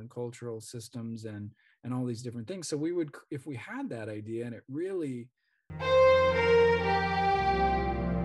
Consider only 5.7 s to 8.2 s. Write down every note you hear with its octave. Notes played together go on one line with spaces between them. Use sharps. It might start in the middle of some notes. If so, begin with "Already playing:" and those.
Already playing: F2 D#3
C5
A#4
G4
C2 A#2 F3